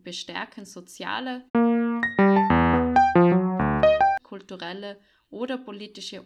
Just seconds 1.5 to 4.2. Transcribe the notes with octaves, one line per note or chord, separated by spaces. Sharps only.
A#3
A#6
G3
A5
E2
B3
G5
F3
F#3
D2
D#5
G5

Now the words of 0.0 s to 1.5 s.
bestärken soziale,